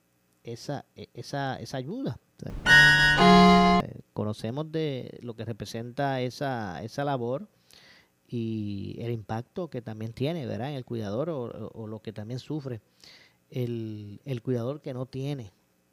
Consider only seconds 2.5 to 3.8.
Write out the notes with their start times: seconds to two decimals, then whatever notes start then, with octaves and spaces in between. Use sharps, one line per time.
2.66 D3 A#5 F#6 G#6 A#6
3.16 F#3 F4 G#4